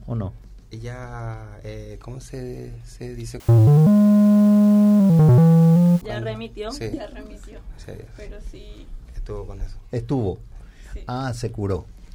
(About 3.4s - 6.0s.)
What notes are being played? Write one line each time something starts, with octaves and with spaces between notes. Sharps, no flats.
A#2
A2
D3
D#3
G#3
G3
E3
D#3
B2
E3
F3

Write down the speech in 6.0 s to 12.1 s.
Ya remitió, ya remitió. Pero sí. Estuvo con eso. Estuvo. Ah, se curó.